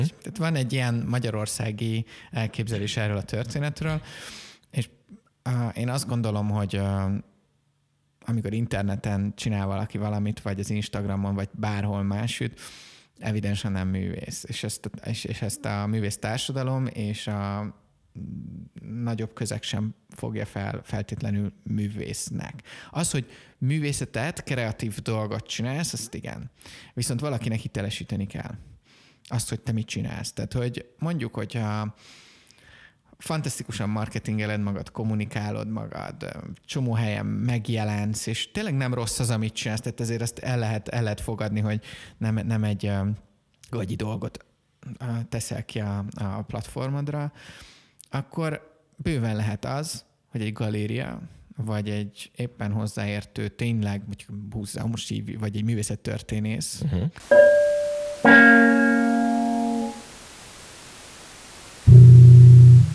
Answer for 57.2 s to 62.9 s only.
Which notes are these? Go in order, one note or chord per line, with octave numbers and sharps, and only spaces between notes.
D5
A#3 C#4
F#2 B2 D#3 F3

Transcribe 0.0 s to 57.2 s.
Tehát van egy ilyen magyarországi elképzelés erről a történetről, és uh, én azt gondolom, hogy uh, amikor interneten csinál valaki valamit, vagy az Instagramon, vagy bárhol másütt, evidensen nem művész. És ezt, és, és ezt a művész társadalom és a nagyobb közeg sem fogja fel feltétlenül művésznek. Az, hogy művészetet, kreatív dolgot csinálsz, azt igen. Viszont valakinek hitelesíteni kell. Azt, hogy te mit csinálsz. Tehát, hogy mondjuk, hogyha fantasztikusan marketingeled magad, kommunikálod magad, csomó helyen megjelensz, és tényleg nem rossz az, amit csinálsz, tehát ezért ezt el lehet, el lehet fogadni, hogy nem, nem egy gagyi dolgot teszel ki a, a platformodra, akkor bőven lehet az, hogy egy galéria, vagy egy éppen hozzáértő, tényleg, mondjuk most így, vagy egy művészettörténész uh-huh.